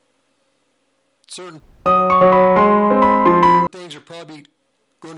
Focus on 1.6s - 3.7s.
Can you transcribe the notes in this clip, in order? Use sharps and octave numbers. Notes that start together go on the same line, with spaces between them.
F#3 D#6
C#6
F#3
B5
G#3 C6
C4
B5
F3 C6
B5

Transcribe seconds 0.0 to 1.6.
certain